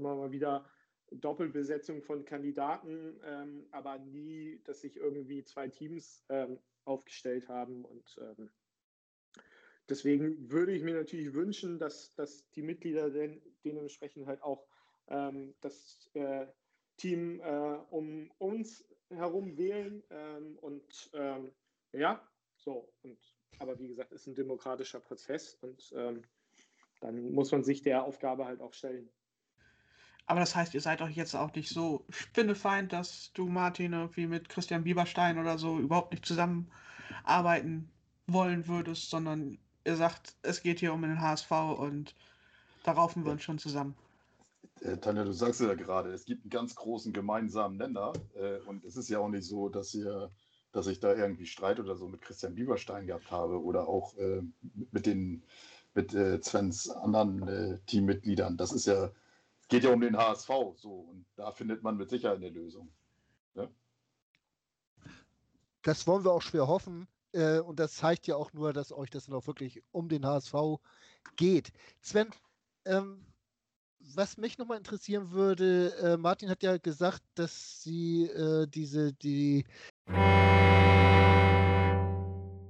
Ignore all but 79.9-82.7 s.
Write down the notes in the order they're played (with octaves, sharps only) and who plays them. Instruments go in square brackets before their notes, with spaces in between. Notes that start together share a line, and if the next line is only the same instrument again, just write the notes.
[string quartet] F#2 E3 G3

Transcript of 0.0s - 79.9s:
immer mal wieder Doppelbesetzung von Kandidaten, ähm, aber nie, dass sich irgendwie zwei Teams ähm, aufgestellt haben. Und ähm, deswegen würde ich mir natürlich wünschen, dass, dass die Mitglieder denn, dementsprechend halt auch ähm, das äh, Team äh, um uns herum wählen. Ähm, und ähm, ja, so. Und aber wie gesagt, ist ein demokratischer Prozess und ähm, dann muss man sich der Aufgabe halt auch stellen. Aber das heißt, ihr seid euch jetzt auch nicht so spinnefeind, dass du, Martin, irgendwie mit Christian Bieberstein oder so überhaupt nicht zusammenarbeiten wollen würdest, sondern ihr sagt, es geht hier um den HSV und da raufen wir uns schon zusammen. Äh, Tanja, du sagst ja gerade, es gibt einen ganz großen gemeinsamen Nenner äh, und es ist ja auch nicht so, dass ihr dass ich da irgendwie Streit oder so mit Christian Bieberstein gehabt habe oder auch äh, mit den mit äh, Svens anderen äh, Teammitgliedern. Das ist ja, es geht ja um den HSV so und da findet man mit Sicherheit eine Lösung. Ja? Das wollen wir auch schwer hoffen. Äh, und das zeigt ja auch nur, dass euch das auch wirklich um den HSV geht. Sven, ähm, was mich nochmal interessieren würde, äh, Martin hat ja gesagt, dass sie äh, diese die